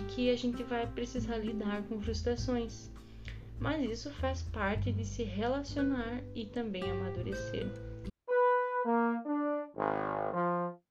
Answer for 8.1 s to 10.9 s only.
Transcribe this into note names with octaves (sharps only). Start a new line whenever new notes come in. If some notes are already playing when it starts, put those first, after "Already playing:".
B4
A#3
D4
G#1
F3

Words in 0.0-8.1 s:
que a gente vai precisar lidar com frustrações. Mas isso faz parte de se relacionar e também amadurecer.